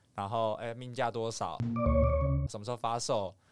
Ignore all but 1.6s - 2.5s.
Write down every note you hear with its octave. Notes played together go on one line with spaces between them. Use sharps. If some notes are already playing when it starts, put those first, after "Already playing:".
Already playing: A#2
D5
D2 C#5
D5
C#5
C#3